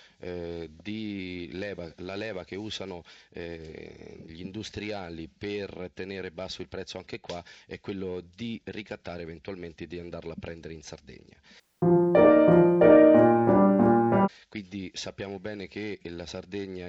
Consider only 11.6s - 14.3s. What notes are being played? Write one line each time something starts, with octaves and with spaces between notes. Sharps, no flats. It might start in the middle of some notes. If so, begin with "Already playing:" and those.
F3
A#3 D#4 A#4 D5
F3
A#3 D#4 A#4 D5
A#2
G3 D4
A#2
G3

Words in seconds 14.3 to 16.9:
Quindi sappiamo bene che la Sardegna,